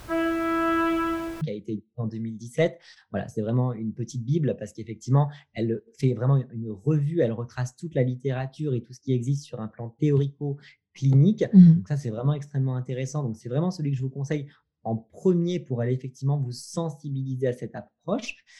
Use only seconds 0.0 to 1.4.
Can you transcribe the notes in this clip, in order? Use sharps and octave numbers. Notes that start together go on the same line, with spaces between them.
E4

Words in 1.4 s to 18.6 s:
qui a été édité en 2017. Voilà, c'est vraiment une petite bible parce qu'effectivement, elle fait vraiment une revue, elle retrace toute la littérature et tout ce qui existe sur un plan théorico-clinique. Mmh. Donc ça, c'est vraiment extrêmement intéressant. Donc c'est vraiment celui que je vous conseille en premier pour aller effectivement vous sensibiliser à cette approche.